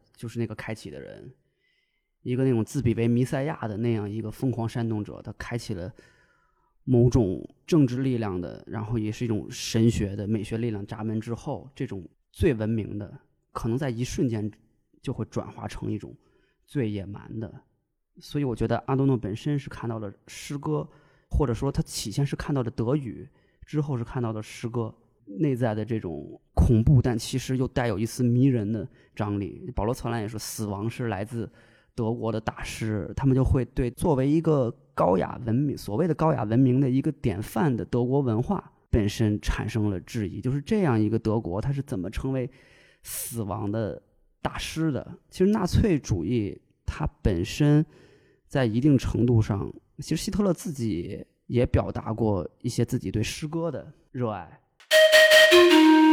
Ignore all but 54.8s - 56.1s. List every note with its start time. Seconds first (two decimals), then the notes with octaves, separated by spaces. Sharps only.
54.92 D#5
55.12 D#5
55.31 D#5
55.51 F4
55.70 D#4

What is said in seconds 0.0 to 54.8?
就是那个开启的人，一个那种自比为弥赛亚的那样一个疯狂煽动者，他开启了某种政治力量的，然后也是一种神学的美学力量闸门之后，这种最文明的，可能在一瞬间就会转化成一种最野蛮的。所以我觉得阿多诺本身是看到了诗歌，或者说他起先是看到了德语，之后是看到的诗歌内在的这种恐怖，但其实又带有一丝迷人的张力。保罗·策兰也说，死亡是来自德国的大师，他们就会对作为一个高雅文明、所谓的高雅文明的一个典范的德国文化本身产生了质疑，就是这样一个德国，它是怎么成为死亡的大师的？其实纳粹主义它本身在一定程度上，其实希特勒自己也表达过一些自己对诗歌的热爱。